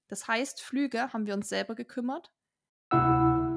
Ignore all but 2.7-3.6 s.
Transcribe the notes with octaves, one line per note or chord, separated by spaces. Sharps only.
D2 C3 E4 F#5 E6